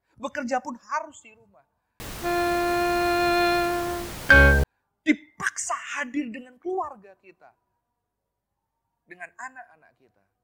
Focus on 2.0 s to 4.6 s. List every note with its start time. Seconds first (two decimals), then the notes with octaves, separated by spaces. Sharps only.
2.24 F4
4.30 C#2 C#4 G6